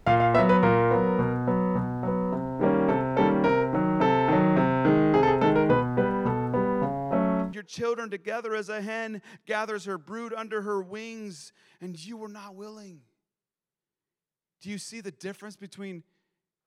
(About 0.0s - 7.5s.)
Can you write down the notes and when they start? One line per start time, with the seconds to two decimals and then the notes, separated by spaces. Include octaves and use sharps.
0.07 A#2 F5
0.20 F5
0.34 B3 E5
0.39 F#3
0.49 B4
0.63 A#2 A#4
0.91 F#3 B3
1.19 B2
1.47 F#3 B3
1.75 B2
2.03 F#3 B3
2.32 C3
2.59 D#3 G3 A#3 C#4
2.88 C3 A4
3.17 D#3 G3 A#3 C#4 A4
3.44 C3 A#4
3.73 D#3 F#3
4.00 C3 A4
4.28 D#3 F#3
4.56 C3
4.85 D#3 G#3
5.14 C3 G#4
5.23 A4
5.28 G#4
5.41 D#3 G#3 A4
5.56 A#4
5.69 B2 B4
5.97 G3 B3 B4
6.25 B2 A4
6.54 G3 B3
6.82 C#3
7.11 F#3 A3 C#4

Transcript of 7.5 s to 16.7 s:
your children together as a hen gathers her brood under her wings, and you were not willing? Do you see the difference between